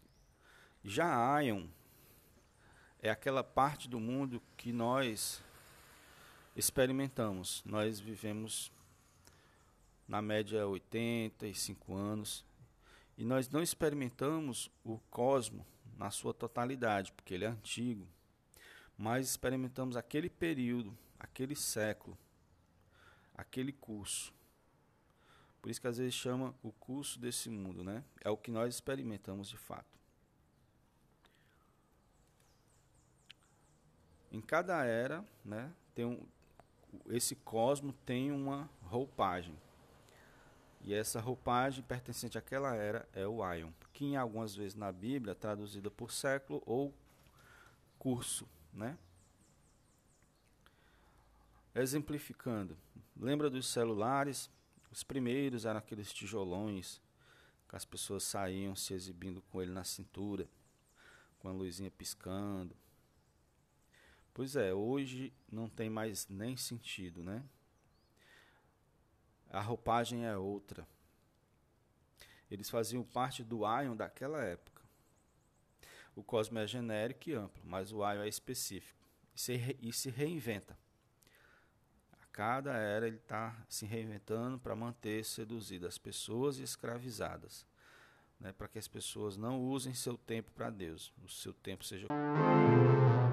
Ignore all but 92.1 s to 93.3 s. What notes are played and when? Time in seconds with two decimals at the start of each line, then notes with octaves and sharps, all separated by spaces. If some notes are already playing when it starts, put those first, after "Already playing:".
Already playing: D3
92.35 D#3 G#3 C4 F4 A4 C5
92.53 D3
92.66 A#2
92.71 B2
92.85 B2
92.89 C3
93.07 A#2
93.16 B2